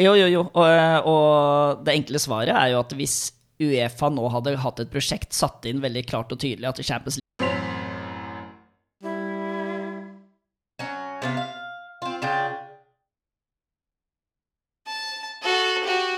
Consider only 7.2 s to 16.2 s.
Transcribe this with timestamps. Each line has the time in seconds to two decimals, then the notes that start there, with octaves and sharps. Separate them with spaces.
7.39 A1 F#2 C4 C6 B6 F7
9.03 G3 E4
10.79 F#3 C#4
11.22 C3 B3 F5
11.37 F5
12.02 C4 F4
12.22 C#3 D4 F4 G5
14.87 A5
15.42 F#4 A4
15.84 F#4 G4